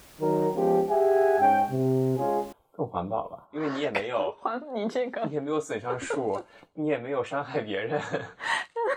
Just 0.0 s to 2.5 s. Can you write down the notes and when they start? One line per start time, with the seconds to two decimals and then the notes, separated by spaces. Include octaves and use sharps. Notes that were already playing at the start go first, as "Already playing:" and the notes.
0.20 D#3 F#3 A#4
0.55 F3 G#3 B3 C#4 G4
0.89 G4 G#4 E5 F#5 G#5
1.39 G#2 G#3 C#4 G5
1.71 C3
2.17 G#3 C#4 F4 G#4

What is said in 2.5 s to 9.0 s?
更环保吧，因为你也没有 还你这个，你也没有损伤树，你也没有伤害别人。